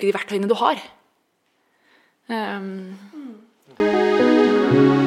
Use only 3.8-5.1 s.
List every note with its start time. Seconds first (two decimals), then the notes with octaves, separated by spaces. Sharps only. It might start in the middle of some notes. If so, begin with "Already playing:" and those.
Already playing: G#3 D#4 G#4
3.93 D#4 F#4 G#4
4.19 B3
4.45 G#3 C#4 F#4
4.70 C#3